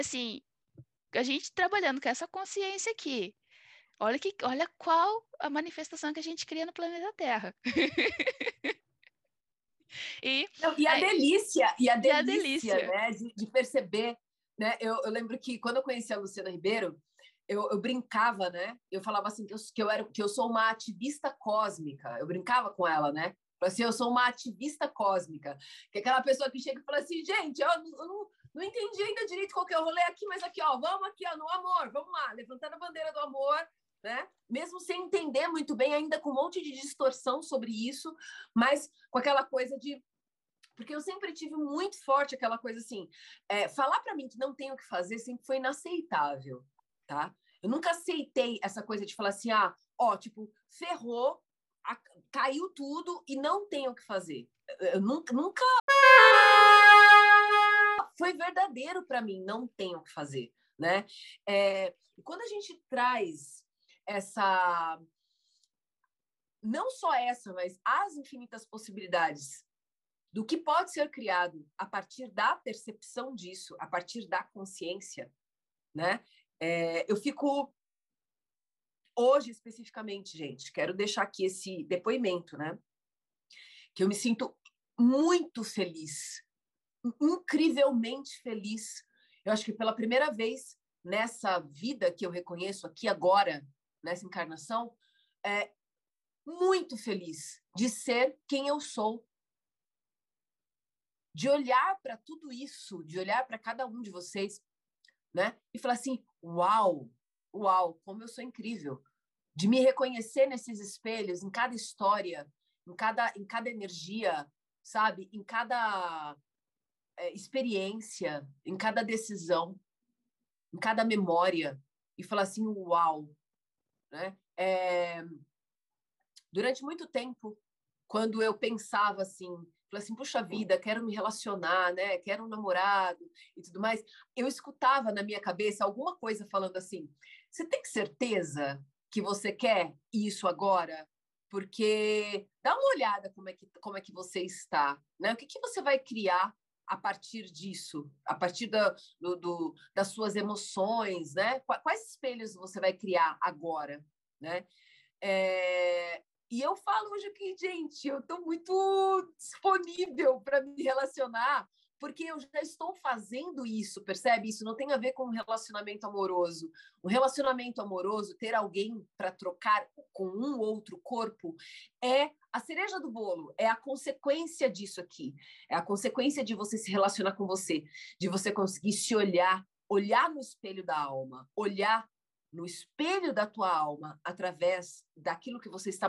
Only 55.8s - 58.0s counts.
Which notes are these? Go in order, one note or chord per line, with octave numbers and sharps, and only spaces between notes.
C#5
C5
A4
G#4
G#4